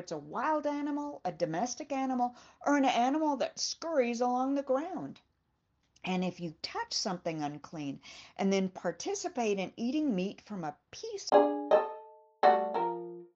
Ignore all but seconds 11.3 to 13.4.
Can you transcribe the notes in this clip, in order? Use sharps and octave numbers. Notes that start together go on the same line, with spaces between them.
D4 G#4
A4 D#5
G3 A3 F#4
F3 A#4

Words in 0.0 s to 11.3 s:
it's a wild animal, a domestic animal, or an animal that scurries along the ground. And if you touch something unclean and then participate in eating meat from a peace